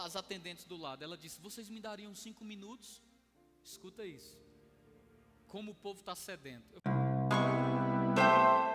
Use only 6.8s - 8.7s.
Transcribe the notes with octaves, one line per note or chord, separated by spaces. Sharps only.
C2
G3 G#3 B3 E4 C6 C#6
C3 A3 C5 E5 G5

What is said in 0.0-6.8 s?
as atendentes do lado. Ela disse: Vocês me dariam cinco minutos? Escuta isso como o povo está sedento. Eu